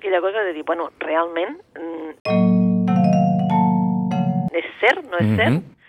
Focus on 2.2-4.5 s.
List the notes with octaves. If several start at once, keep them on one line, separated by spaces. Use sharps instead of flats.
A2 F#3 A#3 D#5
C3 D#3 F#3 A3 F#5
F5
D#5
F5
F#5
A2 F#3 A#3 A5
C#3 F3 A3 F#5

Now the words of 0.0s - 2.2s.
aquella cosa de dir, bueno, realment mm,